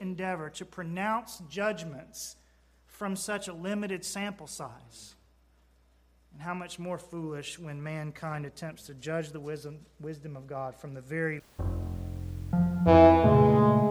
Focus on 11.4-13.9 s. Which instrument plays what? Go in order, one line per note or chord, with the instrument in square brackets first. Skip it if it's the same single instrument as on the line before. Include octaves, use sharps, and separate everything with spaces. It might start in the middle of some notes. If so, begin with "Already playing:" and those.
[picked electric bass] F1
F3
[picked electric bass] F2 [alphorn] E3
[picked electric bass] A#2 C#3 A3 [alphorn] G#3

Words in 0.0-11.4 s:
endeavor to pronounce judgments from such a limited sample size. And how much more foolish when mankind attempts to judge the wisdom, wisdom of God from the very